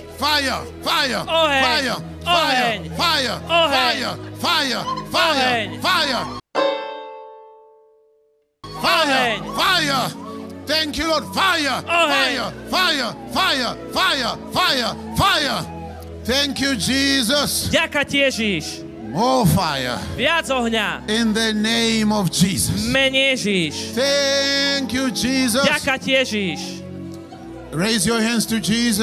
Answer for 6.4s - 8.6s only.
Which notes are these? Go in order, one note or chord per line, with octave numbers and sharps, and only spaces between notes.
D4 A4 C5 C#5